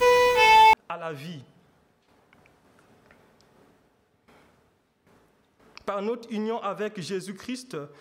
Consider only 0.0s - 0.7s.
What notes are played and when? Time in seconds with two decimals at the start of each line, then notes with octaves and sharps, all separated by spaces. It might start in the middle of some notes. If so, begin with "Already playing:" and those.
Already playing: B4
0.38 A4